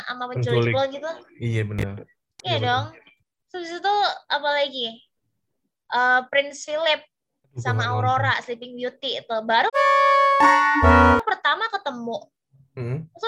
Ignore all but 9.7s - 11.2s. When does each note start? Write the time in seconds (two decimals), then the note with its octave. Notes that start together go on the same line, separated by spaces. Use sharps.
9.74 C#5 D5
10.40 D4 A5 A#5 C#6
10.82 E2 B3 C#4 A#4 E5